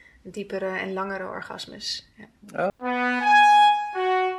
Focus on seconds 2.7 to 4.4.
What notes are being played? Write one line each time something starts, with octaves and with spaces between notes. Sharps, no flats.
B3
G#5
F#4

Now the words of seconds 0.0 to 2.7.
Diepere en langere orgasmes. Ja.